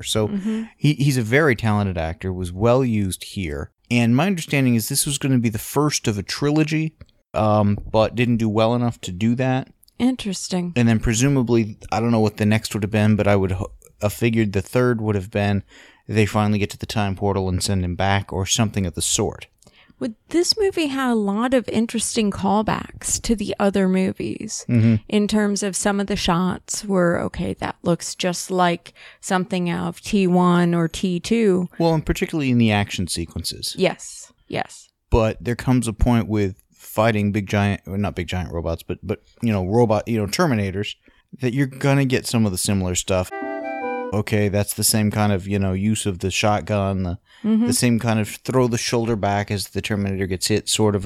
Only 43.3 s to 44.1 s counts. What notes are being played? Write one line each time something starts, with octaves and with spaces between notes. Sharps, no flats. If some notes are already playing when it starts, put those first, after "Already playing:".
Already playing: E4 G4
D4 E5
C4 G5
B3 B4